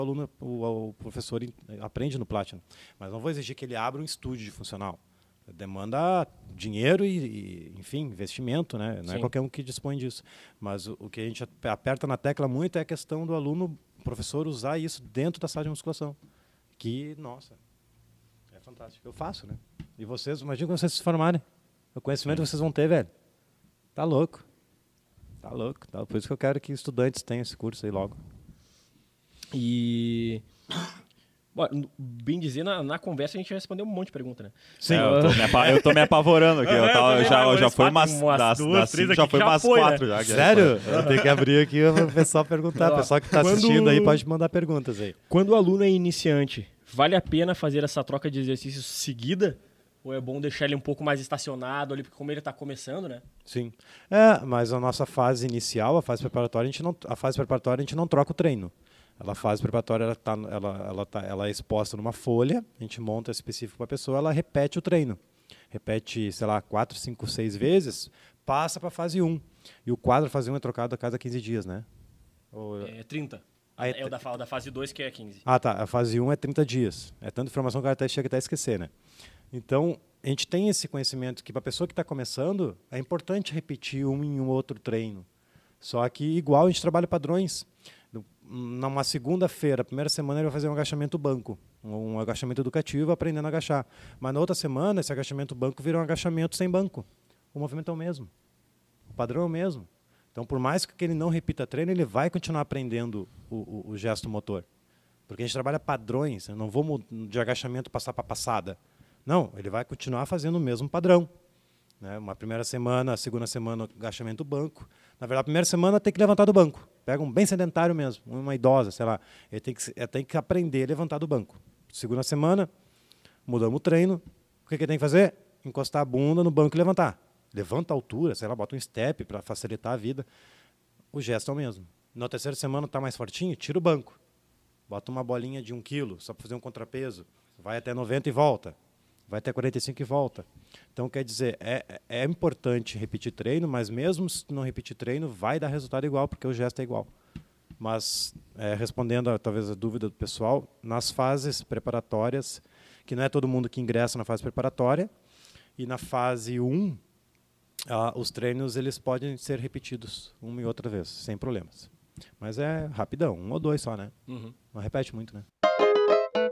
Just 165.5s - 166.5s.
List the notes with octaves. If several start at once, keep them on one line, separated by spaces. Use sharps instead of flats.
C5 D#5 F5
F4 G#4 C5 D#5
B4
C5 D#5 E5
A3 B4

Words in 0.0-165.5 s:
o aluno, o, o professor aprende no Platinum. Mas não vou exigir que ele abra um estúdio de funcional. Demanda dinheiro e, e, enfim, investimento, né? Não é Sim. qualquer um que dispõe disso. Mas o, o que a gente ap- aperta na tecla muito é a questão do aluno, professor, usar isso dentro da sala de musculação. Que, nossa, é fantástico. Eu faço, né? E vocês, imagina quando vocês se formarem. O conhecimento que vocês vão ter, velho. Tá louco. Tá louco. Tá? Por isso que eu quero que estudantes tenham esse curso aí logo. E. Bom, bem dizer, na, na conversa a gente respondeu um monte de pergunta, né? Sim. eu, tô me eu tô me apavorando aqui. Eu, Eu tava- também, já, já umas foi umas, umas das, duas, das três cinco, já aqui foi já umas foi, né? quatro. Já, que- Sério? Eu tenho que abrir aqui o pessoal perguntar. O pessoal que está quando- assistindo aí pode mandar perguntas aí. Quando o aluno é iniciante, vale a pena fazer essa troca de exercícios seguida? Ou é bom deixar ele um pouco mais estacionado ali, porque como ele está começando, né? Sim. É, mas a nossa fase inicial, a fase preparatória, a gente não, a fase preparatória a gente não troca o treino. Ela, fase preparatória ela, tá, ela, ela, tá, ela é exposta numa folha, a gente monta específico para a pessoa, ela repete o treino. Repete, sei lá, quatro, cinco, seis vezes, passa para a fase 1. E o quadro fase 1 é trocado a cada 15 dias, né? Ou- É 30. Aí é o da, da fase 2 que é 15. Ah, tá. A fase 1 é 30 dias. É tanta informação que até chega até a esquecer, né? Então, a gente tem esse conhecimento que para a pessoa que está começando, é importante repetir um em um outro treino. Só que, igual, a gente trabalha padrões. Numa segunda-feira, primeira semana, ele vai fazer um agachamento banco, um agachamento educativo, aprendendo a agachar. Mas na outra semana, esse agachamento banco vira um agachamento sem banco. O movimento é o mesmo. O padrão é o mesmo. Então, por mais que ele não repita treino, ele vai continuar aprendendo o, o- o gesto motor. Porque a gente trabalha padrões. Eu não vou de agachamento passar para passada. Não, ele vai continuar fazendo o mesmo padrão. Né? Uma primeira semana, a segunda semana, agachamento banco. Na verdade, a primeira semana tem que levantar do banco. Pega um bem sedentário mesmo, uma idosa, sei lá. Ele tem que, ele tem que aprender a levantar do banco. Segunda semana, mudamos o treino. O que, que ele tem que fazer? Encostar a bunda no banco e levantar. levanta a altura, sei lá, bota um step para facilitar a vida. O gesto é o mesmo. Na terceira semana está mais fortinho, tira o banco. Bota uma bolinha de um quilo, só para fazer um contrapeso. Vai até 90 e volta. Vai até 45 e volta. Então, quer dizer, é, é importante repetir treino, mas mesmo se não repetir treino, vai dar resultado igual, porque o gesto é igual. Mas, é, respondendo a, talvez a dúvida do pessoal, nas fases preparatórias, que não é todo mundo que ingressa na fase preparatória, e na fase 1, ah, os treinos eles podem ser repetidos uma e outra vez, sem problemas. Mas é rapidão, um ou dois só, né? Uhum. Não repete muito, né?